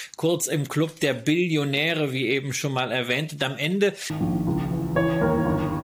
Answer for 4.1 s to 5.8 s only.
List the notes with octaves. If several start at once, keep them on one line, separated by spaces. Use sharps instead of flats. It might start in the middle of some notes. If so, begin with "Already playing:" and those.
Already playing: G#1 D#3
A#1
C#2
E3
E3 C#5
D#2 A#4
G1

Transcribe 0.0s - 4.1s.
kurz im Club der Billionäre, wie eben schon mal erwähnt. Und am Ende